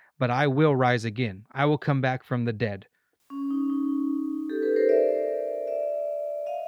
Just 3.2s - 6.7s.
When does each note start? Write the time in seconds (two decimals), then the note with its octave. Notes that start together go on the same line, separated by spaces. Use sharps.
3.30 C#4
3.51 D#4
3.70 D#4
4.50 G4 A4
4.62 A4 B4
4.76 A#4 C5
4.89 D5 E5
5.67 D5 E5
6.46 D#5 F5